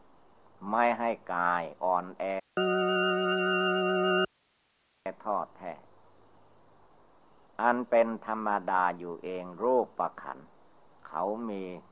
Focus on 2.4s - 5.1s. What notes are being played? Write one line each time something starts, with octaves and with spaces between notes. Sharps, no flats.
F#3 D#5 F#5 F6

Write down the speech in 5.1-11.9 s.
ทอดแท้อันเป็นธรรมดาอยู่เองรูปประขันเขามี